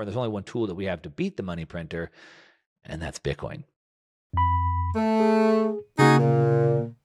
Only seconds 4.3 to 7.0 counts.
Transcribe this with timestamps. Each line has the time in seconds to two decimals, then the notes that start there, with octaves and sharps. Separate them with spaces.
4.34 F2 B5
4.95 A3
5.20 G#4
5.99 C#3 A#3 D#4 F#4 G#4
6.19 A#2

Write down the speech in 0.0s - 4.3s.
There's only one tool that we have to beat the money printer, and that's Bitcoin.